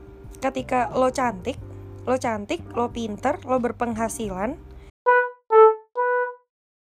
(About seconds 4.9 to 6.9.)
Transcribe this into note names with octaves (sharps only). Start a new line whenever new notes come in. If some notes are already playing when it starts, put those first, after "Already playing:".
B4
A4
B4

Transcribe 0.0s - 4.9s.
ketika lo cantik lo cantik lo pinter lo berpenghasilan